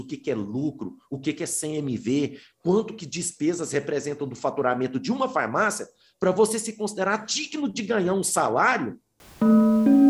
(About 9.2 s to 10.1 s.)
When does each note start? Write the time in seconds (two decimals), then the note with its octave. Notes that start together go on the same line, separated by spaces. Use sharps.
9.42 A3
9.86 C#4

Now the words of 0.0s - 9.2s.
que é lucro, o que é CMV, quanto que despesas representam do faturamento de uma farmácia, para você se considerar digno de ganhar um salário